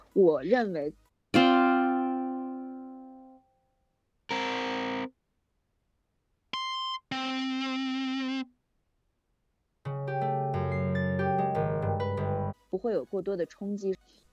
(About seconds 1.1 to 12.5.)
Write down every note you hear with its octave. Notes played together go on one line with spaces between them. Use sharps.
C4 F4 D5
C4 A#4
C6
C4
C#3
G4
A3
F#2
C7
A6
G4
G#3
G#1
G2
B4
G1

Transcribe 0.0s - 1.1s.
我认为